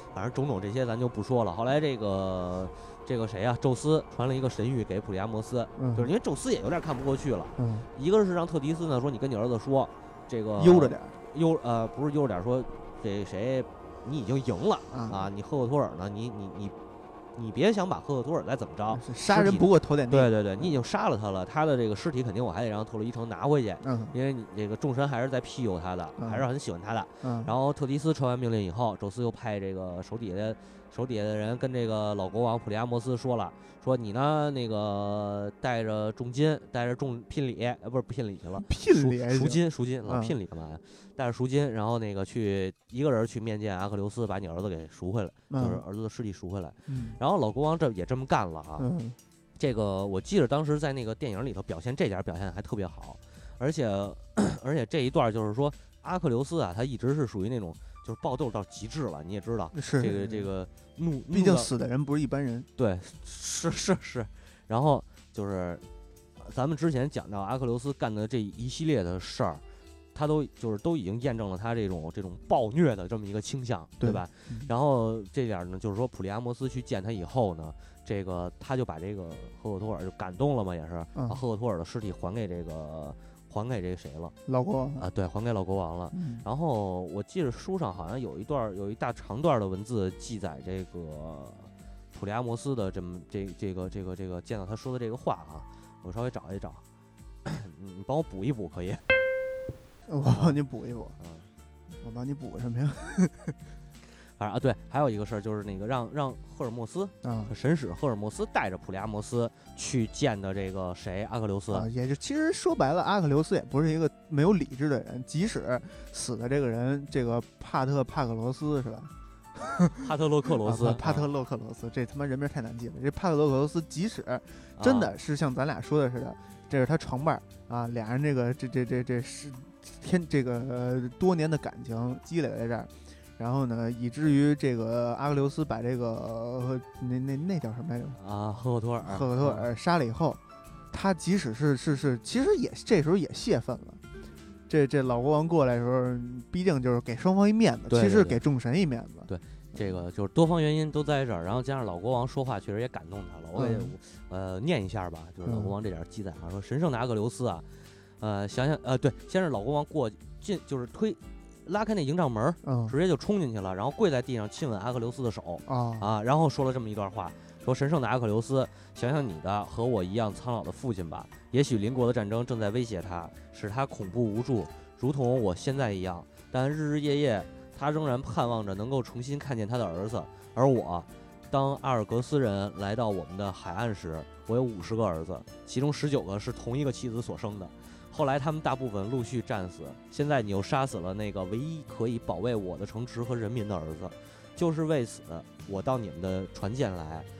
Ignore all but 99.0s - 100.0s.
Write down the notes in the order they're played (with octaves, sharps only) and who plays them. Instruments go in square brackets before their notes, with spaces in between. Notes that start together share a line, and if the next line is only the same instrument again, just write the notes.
[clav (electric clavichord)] C5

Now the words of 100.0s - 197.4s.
我帮你补一补，嗯。我帮你补什么呀？反正啊，对，还有一个事儿就是那个让让赫尔墨斯啊神使赫尔墨斯带着普利阿摩斯去见的这个谁阿克琉斯，啊，也就其实说白了，阿克琉斯也不是一个没有理智的人，即使死的这个人，这个帕特帕克罗斯是吧？帕特洛克罗斯，啊帕特洛克罗斯，这他妈人名太难记了。这帕特洛克罗斯，即使真啊的是像咱俩说的似的，这是他床伴儿啊，俩人这个这这这这是天这个、呃、多年的感情积累在这儿，然后呢，以至于这个阿克琉斯把这个、呃那那那叫什么来着？啊赫克托尔，赫克托尔杀了以后，他即使是是是，其实也这时候也泄愤了。这这老国王过来的时候，毕竟就是给双方一面子，对对对其实给众神一面子。对这个就是多方原因都在这儿，然后加上老国王说话确实也感动他了，我也、嗯呃念一下吧，就是老嗯国王这点记载啊，说神圣的阿克琉斯啊，呃想想呃对，先是老国王过进就是推拉开那营帐门，嗯直接就冲进去了，然后跪在地上亲吻阿克琉斯的手啊啊，然后说了这么一段话。说神圣的阿克琉斯，想想你的和我一样苍老的父亲吧。也许邻国的战争正在威胁他，使他恐怖无助，如同我现在一样。但日日夜夜，他仍然盼望着能够重新看见他的儿子。而我，当阿尔格斯人来到我们的海岸时，我有五十个儿子，其中十九个是同一个妻子所生的。后来他们大部分陆续战死，现在你又杀死了那个唯一可以保卫我的城池和人民的儿子，就是为此，我到你们的船舰来，